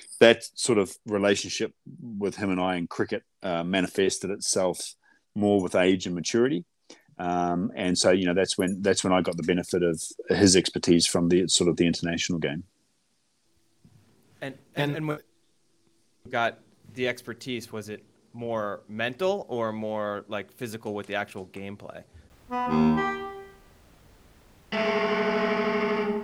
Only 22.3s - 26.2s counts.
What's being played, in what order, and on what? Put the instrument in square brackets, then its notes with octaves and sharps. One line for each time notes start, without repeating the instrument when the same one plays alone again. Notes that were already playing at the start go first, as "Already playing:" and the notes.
[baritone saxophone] B3
D#2
G4
[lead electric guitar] G#3 A3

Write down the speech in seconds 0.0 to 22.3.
that sort of relationship with him and I in cricket uh, manifested itself more with age and maturity. Um, and so you know that's when that's when I got the benefit of his expertise from the sort of the international game. And and, and when got the expertise, was it more mental or more like physical with the actual gameplay?